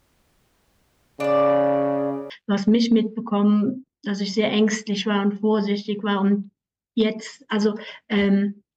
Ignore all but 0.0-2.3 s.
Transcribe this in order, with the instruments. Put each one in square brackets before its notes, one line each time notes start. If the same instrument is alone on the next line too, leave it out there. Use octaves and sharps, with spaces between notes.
[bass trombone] C#3 [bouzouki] D4 D5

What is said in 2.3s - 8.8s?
Du hast mich mitbekommen, dass ich sehr ängstlich war und vorsichtig war und jetzt, also ähm,